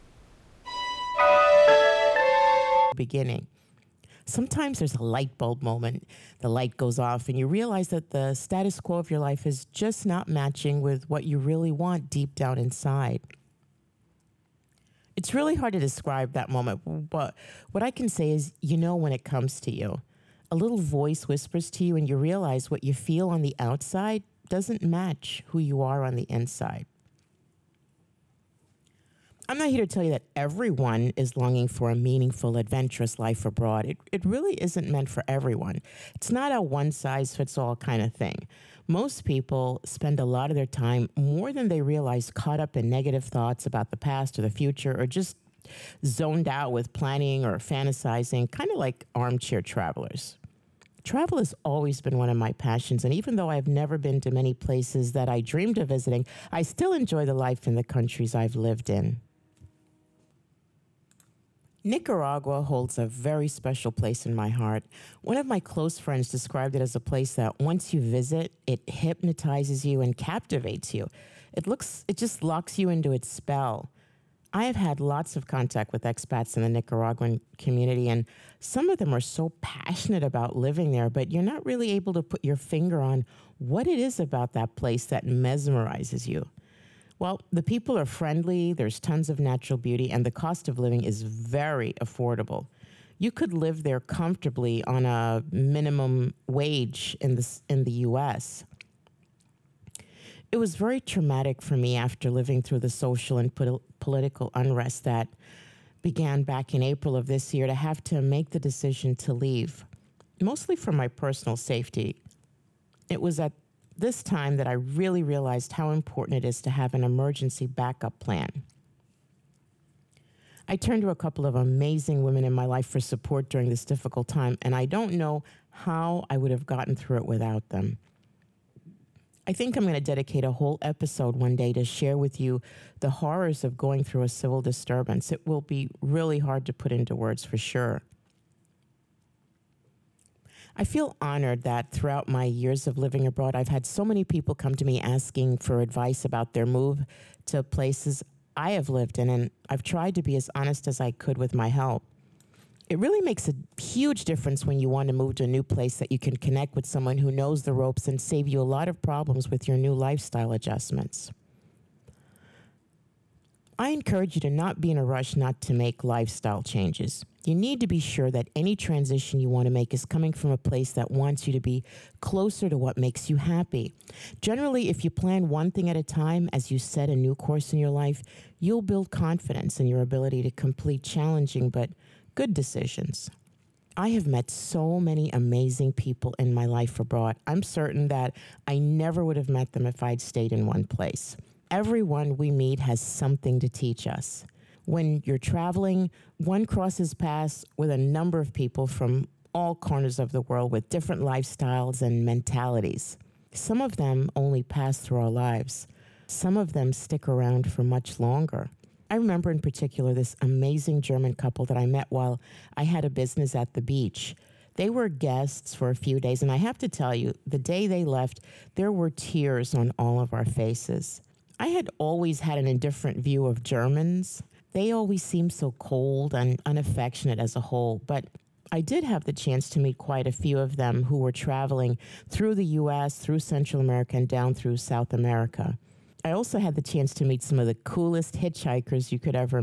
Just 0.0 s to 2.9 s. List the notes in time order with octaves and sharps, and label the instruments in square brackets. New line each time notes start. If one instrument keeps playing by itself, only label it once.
[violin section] B5
[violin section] D5 E5 [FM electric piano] F#5 B5 D#6
[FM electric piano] A4 G#6
[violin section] C5 C#5 [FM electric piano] A5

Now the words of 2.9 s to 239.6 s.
beginning. Sometimes there's a light bulb moment. The light goes off, and you realize that the status quo of your life is just not matching with what you really want deep down inside. It's really hard to describe that moment, but what I can say is you know when it comes to you. A little voice whispers to you, and you realize what you feel on the outside doesn't match who you are on the inside. I'm not here to tell you that everyone is longing for a meaningful, adventurous life abroad. It, it really isn't meant for everyone. It's not a one size fits all kind of thing. Most people spend a lot of their time, more than they realize, caught up in negative thoughts about the past or the future, or just zoned out with planning or fantasizing, kind of like armchair travelers. Travel has always been one of my passions, and even though I've never been to many places that I dreamed of visiting, I still enjoy the life in the countries I've lived in. Nicaragua holds a very special place in my heart. One of my close friends described it as a place that once you visit, it hypnotizes you and captivates you. It looks it just locks you into its spell. I have had lots of contact with expats in the Nicaraguan community, and some of them are so passionate about living there, but you're not really able to put your finger on what it is about that place that mesmerizes you. Well, the people are friendly, there's tons of natural beauty, and the cost of living is very affordable. You could live there comfortably on a minimum wage in the, in the US. It was very traumatic for me after living through the social and pol- political unrest that began back in April of this year to have to make the decision to leave, mostly for my personal safety. It was at this time that I really realized how important it is to have an emergency backup plan. I turned to a couple of amazing women in my life for support during this difficult time, and I don't know how I would have gotten through it without them. I think I'm going to dedicate a whole episode one day to share with you the horrors of going through a civil disturbance. It will be really hard to put into words for sure. I feel honored that throughout my years of living abroad, I've had so many people come to me asking for advice about their move to places I have lived in, and I've tried to be as honest as I could with my help. It really makes a huge difference when you want to move to a new place that you can connect with someone who knows the ropes and save you a lot of problems with your new lifestyle adjustments. I encourage you to not be in a rush not to make lifestyle changes. You need to be sure that any transition you want to make is coming from a place that wants you to be closer to what makes you happy. Generally, if you plan one thing at a time as you set a new course in your life, you'll build confidence in your ability to complete challenging but good decisions. I have met so many amazing people in my life abroad. I'm certain that I never would have met them if I'd stayed in one place. Everyone we meet has something to teach us. When you're traveling, one crosses paths with a number of people from all corners of the world with different lifestyles and mentalities. Some of them only pass through our lives, some of them stick around for much longer. I remember in particular this amazing German couple that I met while I had a business at the beach. They were guests for a few days, and I have to tell you, the day they left, there were tears on all of our faces. I had always had an indifferent view of Germans. They always seemed so cold and unaffectionate as a whole, but I did have the chance to meet quite a few of them who were traveling through the US, through Central America, and down through South America. I also had the chance to meet some of the coolest hitchhikers you could ever